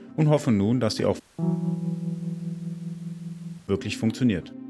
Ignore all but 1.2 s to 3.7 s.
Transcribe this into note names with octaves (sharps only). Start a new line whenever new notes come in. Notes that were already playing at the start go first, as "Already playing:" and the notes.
E3 F#3